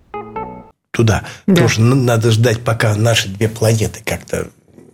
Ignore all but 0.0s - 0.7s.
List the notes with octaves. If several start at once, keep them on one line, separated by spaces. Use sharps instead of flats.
A2 G#4
B1 A4